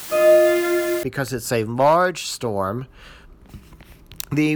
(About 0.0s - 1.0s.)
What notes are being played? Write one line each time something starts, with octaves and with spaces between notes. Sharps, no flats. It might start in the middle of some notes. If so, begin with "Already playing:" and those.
F4 D#5